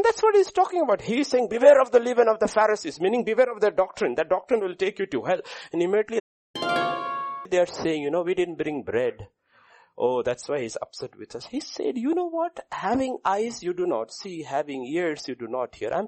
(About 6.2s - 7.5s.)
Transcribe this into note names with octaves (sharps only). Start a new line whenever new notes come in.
C6
F5
D6
C#5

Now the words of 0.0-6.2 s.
that's what he's talking about. He's saying, beware of the leaven of the Pharisees, meaning beware of their doctrine. That doctrine will take you to hell. And immediately